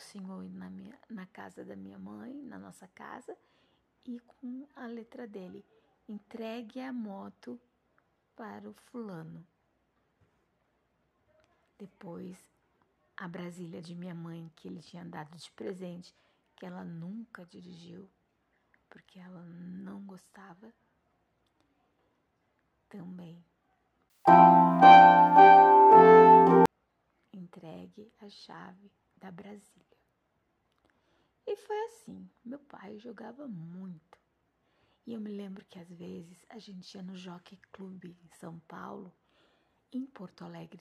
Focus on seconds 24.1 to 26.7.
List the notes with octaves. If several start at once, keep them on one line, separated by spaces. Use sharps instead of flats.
F3 C4 E4 G5
D4 F4 C5 G5
D4 G4 C5 G5
F3 A3 C4 G4 A4
F3 C4 G4 A#4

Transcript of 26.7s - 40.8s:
entregue a chave da Brasília. E foi assim, meu pai jogava muito. E eu me lembro que às vezes a gente ia no Jockey Club em São Paulo, em Porto Alegre